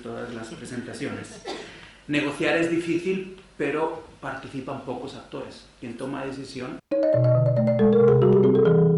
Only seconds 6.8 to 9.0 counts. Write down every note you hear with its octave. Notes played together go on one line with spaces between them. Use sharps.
D#4 C#5
D#5
B2 D5
D#5
D3
D5
A3 D5
D5
G#3 A4
A#4
C3
G#4
G3 F#4
G4
C4 G#4
A4
E3 G#4